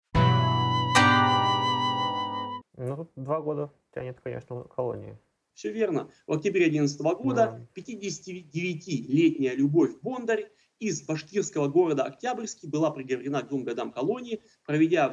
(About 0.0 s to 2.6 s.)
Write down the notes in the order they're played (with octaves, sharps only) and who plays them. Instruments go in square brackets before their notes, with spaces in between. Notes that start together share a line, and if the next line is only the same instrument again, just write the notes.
[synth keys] G2 E3 F#3 [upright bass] B2 [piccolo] B5
[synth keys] G#2 B3 A#5 [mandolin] D4 G4 D5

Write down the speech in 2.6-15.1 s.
Ну, два года тянет, конечно, колонии. Все верно. В октябре 2011 года да. 59-летняя Любовь Бондарь из башкирского города Октябрьский была приговорена к двум годам колонии, проведя в